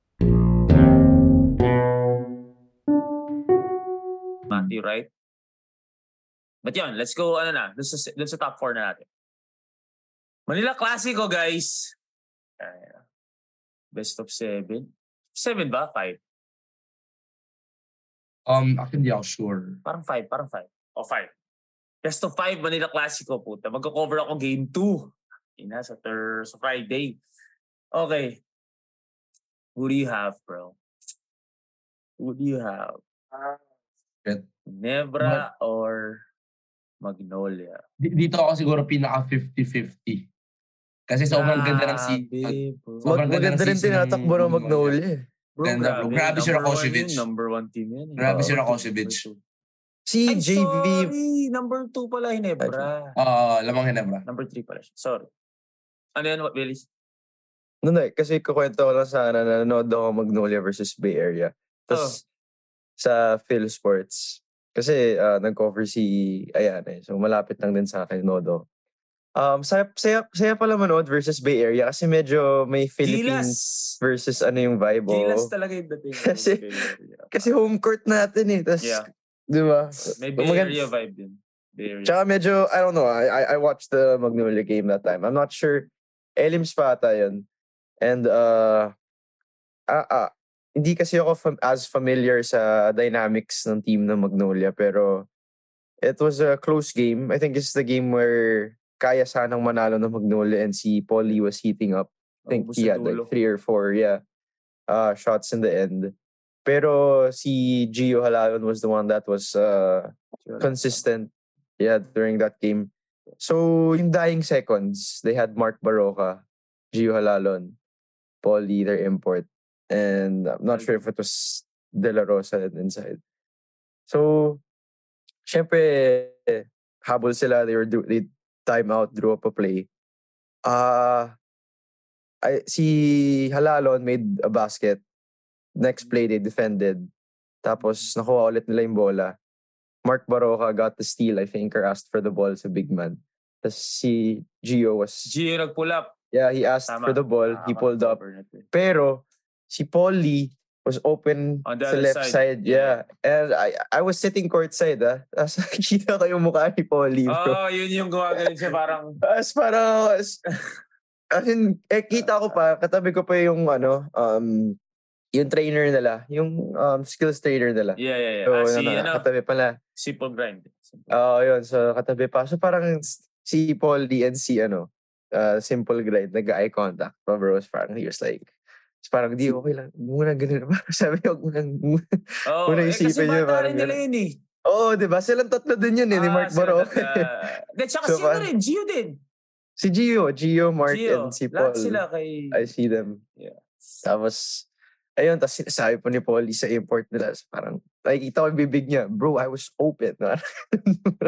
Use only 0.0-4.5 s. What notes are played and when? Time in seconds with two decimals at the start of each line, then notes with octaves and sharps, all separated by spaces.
0.21 A#1
0.69 F1 D#2 C3
1.60 B2
2.88 D4
3.49 F#4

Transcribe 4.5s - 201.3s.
Matthew Wright. But yun, let's go, ano na, dun sa, dun sa top 4 na natin. Manila Classico, guys. Ayan. Best of 7. 7 ba? 5? Um, actually, hindi ako sure. Parang 5, parang 5. O 5. Best of 5 Manila Classico, puta. Magko-cover ako game 2. Ina, sa, thir- sa Friday. Okay. Who do you have, bro? Who do you have? Shit. Nebra or Magnolia? Di- Dito ako siguro pinaka 50-50. Kasi sobrang ganda ng bro. Sobrang Mag- ganda ng maganda rin tinatakbo ng Magnolia. eh. Bro, Ganda, bro. Grabe si Number one Rakocevic. yun, Number one team yan. eh. Grabe si two. Si Ay, JV, sorry. Number two pala, Hinebra. Oo, lamang Hinebra. Number three pala siya. Sorry. Ano yan, what, Willis? no, no, kasi kukwento ko lang sana na nanonood ako Magnolia versus Bay Area. Tapos sa Phil Sports, Kasi ah, nag-cover si Ayan eh. So malapit lang din sa akin, Nodo. Um, saya, saya, saya pala manood versus Bay Area kasi medyo may Philippines Gilas. versus ano yung vibe. Gilas oh. talaga yung dating. ng Kasi-. Kasi home court natin eh. Tas, Yeah. di ba? May Bay Magand- Area vibe din. Bay Area. Tsaka medyo, I don't know, I, I, I watched the Magnolia game that time. I'm not sure. Elims pa ata yun. And, uh, ah, ah, hindi kasi ako fam- as familiar sa dynamics ng team ng Magnolia, pero it was a close game. I think it's the game where kaya sanang manalo ng Magnolia and si Paulie was heating up. I think Ubus he had like three or four, yeah, uh, shots in the end. Pero si Gio Halalon was the one that was uh, consistent yeah during that game. So yung dying seconds they had Mark Baroka Gio Halalon Paulie their import and I'm not sure if it was De La Rosa inside. So syempre habol sila they were do, they time out drew up a play uh I, si Halalon made a basket next play they defended tapos nakuha ulit nila yung bola Mark Baroka got the steal, I think, or asked for the ball sa big man. Tapos si Gio was, Gio nag-pull up. yeah, he asked Tama. for the ball, he pulled up. Pero si Paulie was open On the sa left side. side. Yeah. And I I was sitting courtside, ah. Tapos nakikita ko yung mukha ni Paulie, Oh, bro. yun yung gumagaling siya parang As parang, as, as in, eh, kita ko pa, katabi ko pa yung, ano, um, yung trainer nila, yung um, skills trainer nila. yeah, yeah, yeah. So, ah, si, ano, ano, katabi pala. simple grind. Simple. Oo, yun. So, katabi pa. So, parang si Paul D and si, ano, uh, Simple Grind, nag-eye contact bro. So, parang he was like, parang di, okay lang. Huwag mo na ganun. Sabi ko, mo nang... Oh, Una eh, kasi isipin bata parang rin nila yun eh. Oo, di ba? Silang tatlo din yun eh, ni Ah, Mark sila Baro. Then, tsaka So, sino parang- rin? Gio din. si Gio, Gio, Mark, Gio. and si Paul. Lahat sila kay... I see them. Yeah. Tapos, ayun, tapos sinasabi po ni Paulie sa import nila, so parang, nakikita ko yung bibig niya, bro, I was open.